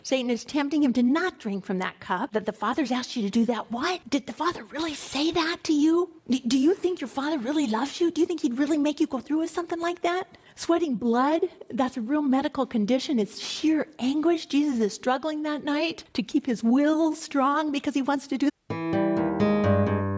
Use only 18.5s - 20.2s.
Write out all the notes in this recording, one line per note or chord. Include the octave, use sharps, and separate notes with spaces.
E3
G3
D#2
G#3
G2
G2